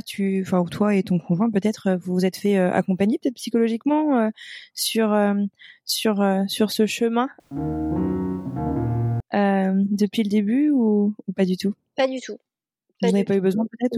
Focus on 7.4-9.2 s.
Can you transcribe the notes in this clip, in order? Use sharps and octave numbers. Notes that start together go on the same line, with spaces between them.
C#3
D#2 D#3
F3
F#2 F#3
C3
D#2 D#3
C#2 C#3
A#2